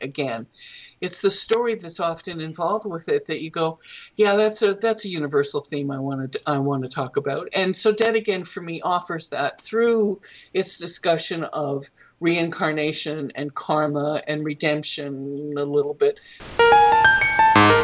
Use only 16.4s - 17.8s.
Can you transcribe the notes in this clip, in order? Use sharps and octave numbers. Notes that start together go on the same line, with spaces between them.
A#4
G#5
A5
G6
C#7
A5
G#2
A#4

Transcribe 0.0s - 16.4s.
again? It's the story that's often involved with it that you go, yeah, that's a that's a universal theme I want to I want to talk about. And so Dead Again for me offers that through its discussion of reincarnation and karma and redemption a little bit,